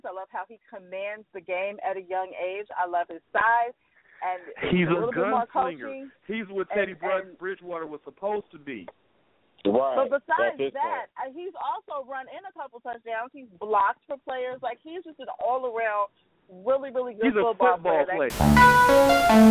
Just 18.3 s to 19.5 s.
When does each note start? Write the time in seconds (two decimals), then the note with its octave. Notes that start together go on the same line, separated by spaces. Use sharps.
18.40 D2
18.57 B4
18.89 C#4
19.09 F5
19.29 A3